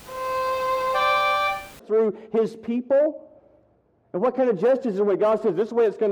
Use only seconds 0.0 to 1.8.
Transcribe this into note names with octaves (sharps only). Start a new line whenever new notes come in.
C5
D5 G5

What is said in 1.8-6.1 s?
through his people. And what kind of justice is when God says this is the way it's going